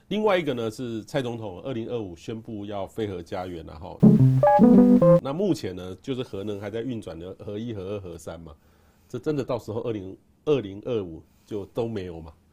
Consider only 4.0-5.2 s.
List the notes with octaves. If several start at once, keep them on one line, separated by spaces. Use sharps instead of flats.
C#3 F3 G#3 A3
C3
D5 G#5
F#3 A3 B3
G3 B3
E3 C5